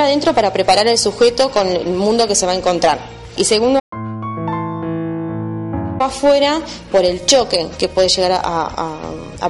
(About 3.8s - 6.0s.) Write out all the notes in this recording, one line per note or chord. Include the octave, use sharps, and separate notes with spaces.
A2 C6
C#6
E3
A5
C6
E3
A2
F#2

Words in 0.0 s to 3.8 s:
adentro para preparar al sujeto con el mundo que se va a encontrar. Y segundo